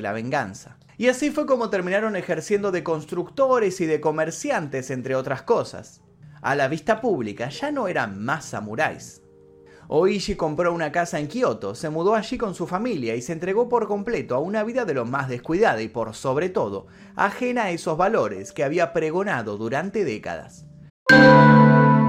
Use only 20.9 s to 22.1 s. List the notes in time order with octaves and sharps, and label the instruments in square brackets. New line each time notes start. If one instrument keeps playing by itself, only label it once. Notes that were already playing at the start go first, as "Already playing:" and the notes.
[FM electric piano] D3 C4 [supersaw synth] A3 [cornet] B4 [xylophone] G6